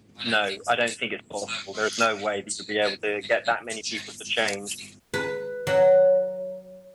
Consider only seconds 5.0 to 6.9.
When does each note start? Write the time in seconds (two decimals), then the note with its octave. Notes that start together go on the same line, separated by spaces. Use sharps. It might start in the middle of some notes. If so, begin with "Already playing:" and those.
5.14 B4
5.67 F#3